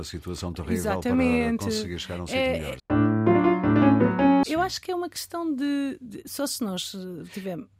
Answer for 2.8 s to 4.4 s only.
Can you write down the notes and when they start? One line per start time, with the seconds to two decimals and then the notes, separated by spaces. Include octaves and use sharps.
2.90 A2 D4
3.26 F#3 F4
3.35 D4
3.44 F4
3.63 A2 D4
3.76 D4
3.82 C#4
4.00 F#3 B3
4.19 C#4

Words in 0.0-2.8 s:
situação terrível exatamente. para conseguir chegar a um sítio é, melhor.